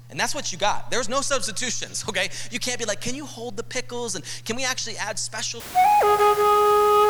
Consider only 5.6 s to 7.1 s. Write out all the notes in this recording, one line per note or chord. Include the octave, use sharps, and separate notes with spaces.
F#5
G#5
G#4
G#4
G#4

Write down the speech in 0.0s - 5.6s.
And that's what you got. There's no substitutions, okay? You can't be like, can you hold the pickles and can we actually add special